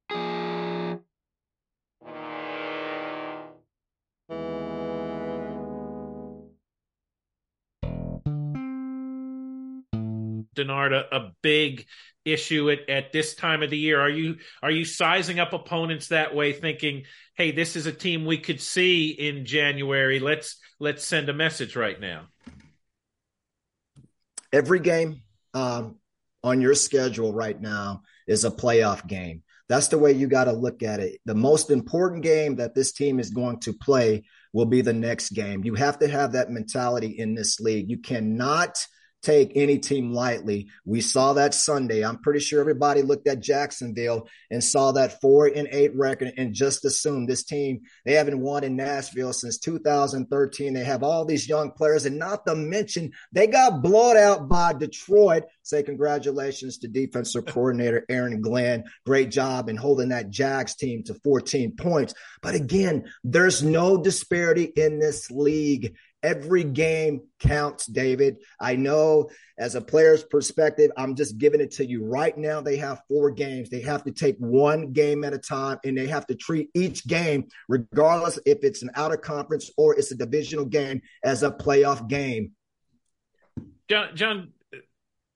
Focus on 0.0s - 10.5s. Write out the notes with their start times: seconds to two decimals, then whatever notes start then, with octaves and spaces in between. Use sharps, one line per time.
0.11 F3 G#4
2.03 E2 A#2 D#3
4.31 D#2 E3 G#3 B3
7.82 E1
8.26 D3
8.55 C4
9.93 A2